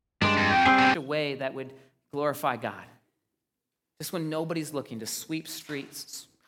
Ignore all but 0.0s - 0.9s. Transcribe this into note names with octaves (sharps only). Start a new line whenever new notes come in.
G2 G#3 D4
F2
G5
G3 C4 G#4
B2 D3